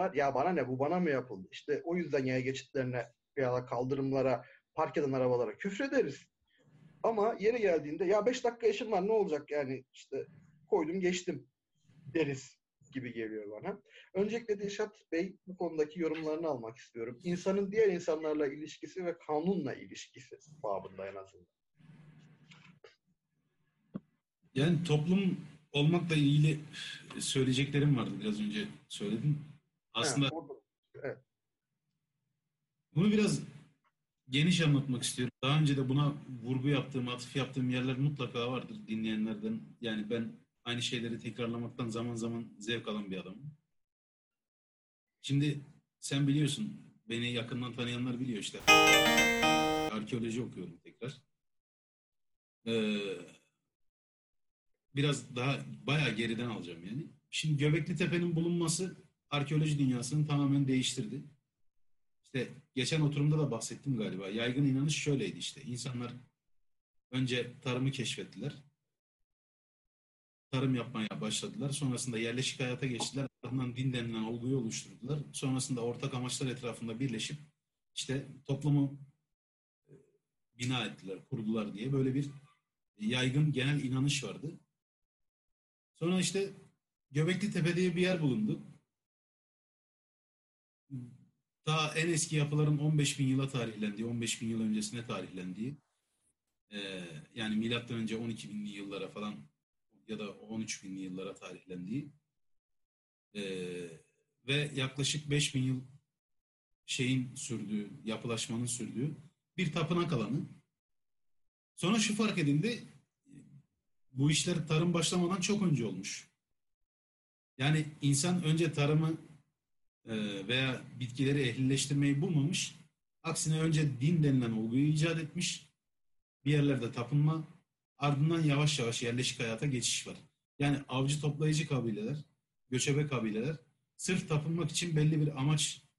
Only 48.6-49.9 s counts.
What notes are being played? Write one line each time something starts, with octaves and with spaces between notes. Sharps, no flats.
D#3 G#4
C5
D5
A#3
C5
D#3